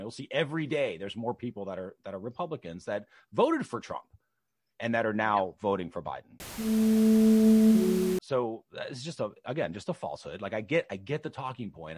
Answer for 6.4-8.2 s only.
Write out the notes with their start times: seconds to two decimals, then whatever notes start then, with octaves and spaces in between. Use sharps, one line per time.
6.59 A3
7.75 F#3